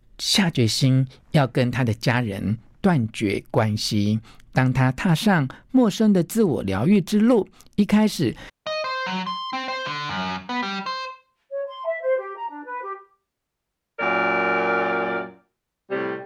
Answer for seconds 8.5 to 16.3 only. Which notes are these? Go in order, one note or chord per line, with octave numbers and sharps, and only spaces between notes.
D#5
C5
F#3
C6
C4
C5
D3
F#2
B3
G3
C5
C#5
C6
E5
C5
G4
A#5
D4
B4
G4
F#2 A#2 A#4 D5
A2 C3 G3